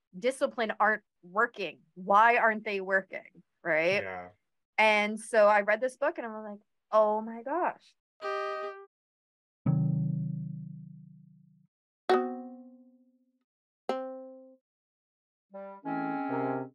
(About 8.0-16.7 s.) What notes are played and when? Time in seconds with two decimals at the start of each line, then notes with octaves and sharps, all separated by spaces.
8.22 G4 D#5
9.66 C3 D#3 F#3
12.09 B3 C4 F#4
13.89 C4
15.53 G3
15.84 E3 G#3 A3 C4 C#4
16.29 C3 A#4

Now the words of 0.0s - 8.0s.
discipline aren't working. Why aren't they working? Right. Yeah. And so I read this book and I'm like, oh my gosh.